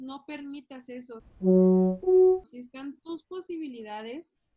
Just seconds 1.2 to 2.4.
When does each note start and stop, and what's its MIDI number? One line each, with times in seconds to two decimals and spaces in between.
1.42 1.90 54
2.03 2.32 66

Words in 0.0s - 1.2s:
No permitas eso.